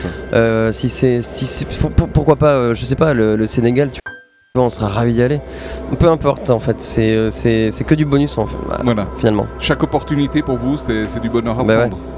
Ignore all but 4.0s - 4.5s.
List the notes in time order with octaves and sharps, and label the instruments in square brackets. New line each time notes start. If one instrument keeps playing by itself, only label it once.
[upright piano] G6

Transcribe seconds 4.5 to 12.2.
vois, on sera ravis d'y aller. Peu importe en fait, c'est, euh, c'est, que du bonus en fait, bah, Voilà. finalement. Chaque opportunité pour vous, c'est du bonheur à Bah ouais. prendre.